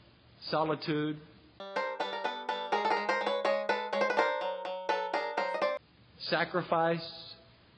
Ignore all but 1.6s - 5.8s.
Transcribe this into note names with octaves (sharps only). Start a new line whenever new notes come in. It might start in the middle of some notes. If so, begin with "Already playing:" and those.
Already playing: G3
D4 A#4 C5
G3 A4 B4
A#4
B3 A4 B4
G3 A4 B4
G#3 G#4 A#4
A4
G#4 A#4
G#3
A#4 C5
G#3
B4 C#5
G#3 C#5 D#5
G#3 A4 B4
G#3 C#5
C5
B4
D4 A#4 C5
F#3
F#3
F#3 A4 B4
D4 G#4 A#4
F#3 A#4 C5
D#5
C4 C5 D5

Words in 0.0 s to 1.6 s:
solitude,